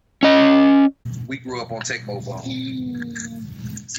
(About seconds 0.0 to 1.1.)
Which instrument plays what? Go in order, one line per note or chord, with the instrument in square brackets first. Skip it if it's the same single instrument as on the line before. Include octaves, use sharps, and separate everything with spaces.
[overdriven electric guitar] C#4 D#5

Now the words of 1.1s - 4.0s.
We grew up on Tecmo Bowl. Mm.